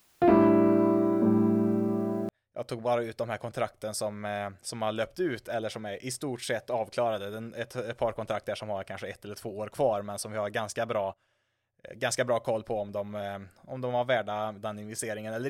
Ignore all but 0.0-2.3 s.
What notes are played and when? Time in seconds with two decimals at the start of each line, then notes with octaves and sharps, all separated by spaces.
0.22 F4
0.28 A2 G3 D4 E4
1.22 A2 G3 D4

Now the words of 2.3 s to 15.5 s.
jag tog bara ut de här kontrakten som, som har löpt ut eller som är i stort sett avklarade. Ett, ett par kontrakt där som har kanske ett eller två år kvar, men som vi har ganska bra, Eh, ganska bra koll på om de, eh, om de var värda den investeringen eller